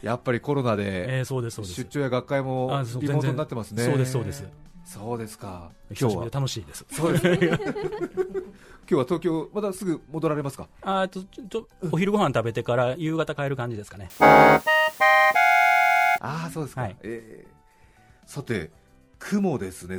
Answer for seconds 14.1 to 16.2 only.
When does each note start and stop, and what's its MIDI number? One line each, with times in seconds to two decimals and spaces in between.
14.21 14.56 38
14.21 14.56 51
14.21 14.56 61
14.21 14.56 63
14.21 14.56 68
14.21 14.56 78
14.67 14.87 75
14.67 14.87 82
15.01 15.30 75
15.01 15.30 79
15.01 15.30 84
15.35 16.15 77
15.35 16.15 78
15.35 16.15 80